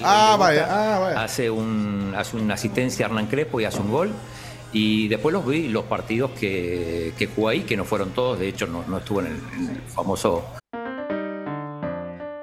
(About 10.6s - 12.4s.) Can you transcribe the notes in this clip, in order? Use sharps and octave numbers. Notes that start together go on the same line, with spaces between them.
A#3
C4
D4
G3 D#4
D3
F2 D4
D4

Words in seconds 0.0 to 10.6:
Ah, vaya, ah, vaya. Hace, un, hace una asistencia a Hernán Crespo y hace un gol. Y después los vi, los partidos que, que jugó ahí, que no fueron todos, de hecho no, no estuvo en el, en el famoso